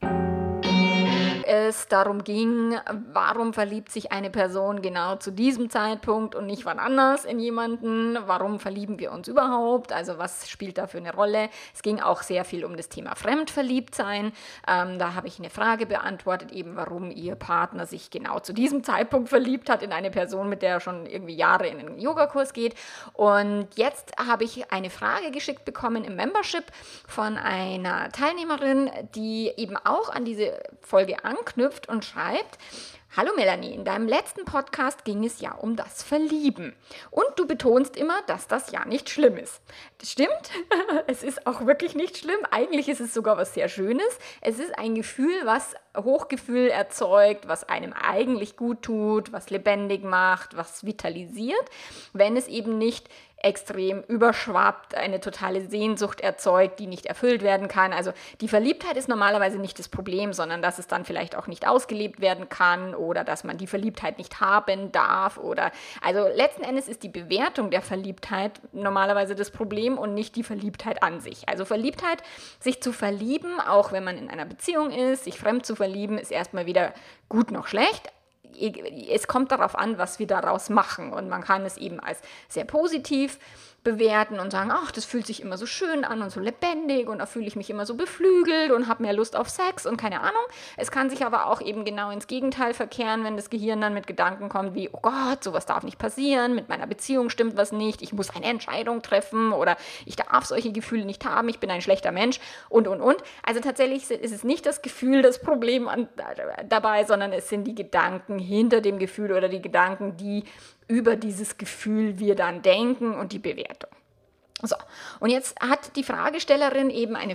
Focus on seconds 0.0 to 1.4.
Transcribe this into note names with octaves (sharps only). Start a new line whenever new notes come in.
F2 F#3 G#3 G4 G5
F#3 G#3 B3 A#4 A#5
C3 C4 B4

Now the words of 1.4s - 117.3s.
es darum ging, warum verliebt sich eine Person genau zu diesem Zeitpunkt und nicht wann anders in jemanden, warum verlieben wir uns überhaupt, also was spielt da für eine Rolle. Es ging auch sehr viel um das Thema Fremdverliebtsein. Ähm, da habe ich eine Frage beantwortet, eben warum ihr Partner sich genau zu diesem Zeitpunkt verliebt hat in eine Person, mit der er schon irgendwie Jahre in einen Yogakurs geht. Und jetzt habe ich eine Frage geschickt bekommen im Membership von einem einer Teilnehmerin, die eben auch an diese Folge anknüpft und schreibt, Hallo Melanie, in deinem letzten Podcast ging es ja um das Verlieben. Und du betonst immer, dass das ja nicht schlimm ist. Das stimmt, es ist auch wirklich nicht schlimm. Eigentlich ist es sogar was sehr Schönes. Es ist ein Gefühl, was Hochgefühl erzeugt, was einem eigentlich gut tut, was lebendig macht, was vitalisiert, wenn es eben nicht extrem überschwappt, eine totale Sehnsucht erzeugt, die nicht erfüllt werden kann. Also die Verliebtheit ist normalerweise nicht das Problem, sondern dass es dann vielleicht auch nicht ausgelebt werden kann oder dass man die Verliebtheit nicht haben darf oder also letzten Endes ist die Bewertung der Verliebtheit normalerweise das Problem und nicht die Verliebtheit an sich. Also Verliebtheit, sich zu verlieben, auch wenn man in einer Beziehung ist, sich fremd zu verlieben, ist erstmal weder gut noch schlecht, es kommt darauf an, was wir daraus machen. Und man kann es eben als sehr positiv bewerten und sagen, ach, das fühlt sich immer so schön an und so lebendig und da fühle ich mich immer so beflügelt und habe mehr Lust auf Sex und keine Ahnung. Es kann sich aber auch eben genau ins Gegenteil verkehren, wenn das Gehirn dann mit Gedanken kommt wie, oh Gott, sowas darf nicht passieren, mit meiner Beziehung stimmt was nicht, ich muss eine Entscheidung treffen oder ich darf solche Gefühle nicht haben, ich bin ein schlechter Mensch und, und, und. Also tatsächlich ist es nicht das Gefühl das Problem an, dabei, sondern es sind die Gedanken hinter dem Gefühl oder die Gedanken, die über dieses Gefühl wir dann denken und die Bewertung. So, und jetzt hat die Fragestellerin eben eine